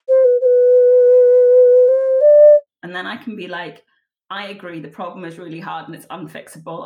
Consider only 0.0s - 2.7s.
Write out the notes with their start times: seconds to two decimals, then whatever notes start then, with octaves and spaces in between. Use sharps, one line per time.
0.08 C5
0.24 B4
0.41 C5
0.45 B4
1.88 C5
2.21 D5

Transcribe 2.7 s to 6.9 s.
and then I can be like, I agree, the problem is really hard and it's unfixable.